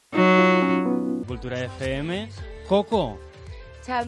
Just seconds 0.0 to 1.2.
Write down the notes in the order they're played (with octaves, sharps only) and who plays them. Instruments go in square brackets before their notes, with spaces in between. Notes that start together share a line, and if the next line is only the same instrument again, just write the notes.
[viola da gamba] F#3 [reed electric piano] D#4
[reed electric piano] F4
C#4
B3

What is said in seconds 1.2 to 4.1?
Cultura FM. Coco, Tell